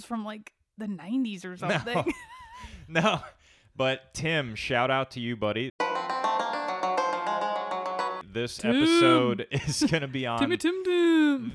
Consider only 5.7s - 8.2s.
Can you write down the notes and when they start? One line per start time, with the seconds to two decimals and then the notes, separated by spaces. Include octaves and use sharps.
5.80 F3 B4
5.95 C4
6.10 C4
6.24 A3
6.39 A#3
6.53 D4
6.68 F#3
6.83 F#3
6.97 F3 C5
7.13 F3
7.27 G#3
7.41 G#3
7.56 F#3
7.71 F#3
7.86 F#3
7.99 F#3 B4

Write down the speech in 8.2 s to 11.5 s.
This Tim. episode is gonna be on Timmy Tim Tim.